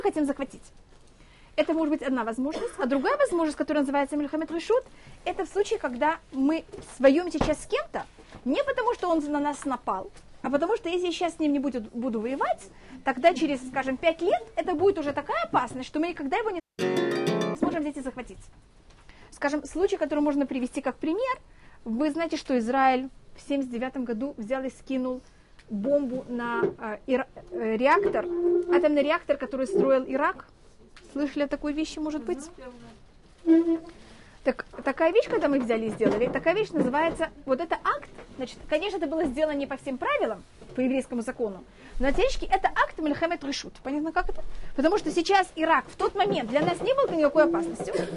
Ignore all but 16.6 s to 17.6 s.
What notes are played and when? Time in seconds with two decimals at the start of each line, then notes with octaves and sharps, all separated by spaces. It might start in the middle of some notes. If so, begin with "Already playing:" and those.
16.79 C#3 F#3 G#3 A#3
16.97 F4
17.11 D#5 G5
17.27 F3 G#3 A3
17.41 D5